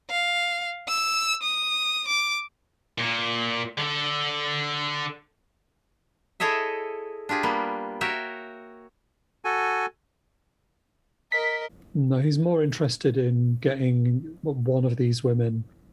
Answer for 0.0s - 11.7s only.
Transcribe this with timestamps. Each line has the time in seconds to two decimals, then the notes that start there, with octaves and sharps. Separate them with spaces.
0.10 F5
0.88 E6
1.43 D#6
2.08 D6
2.98 A#2
3.77 D3 A4
6.40 E4 G#4 A4 C#5 D#5 E5
7.29 D4 F4 G4 G#4
7.43 G3 A#3 B3
8.01 F#4 A#4 C#5 E5 G5
9.45 F#4 A4 G#5
11.32 A#4 D#5 B6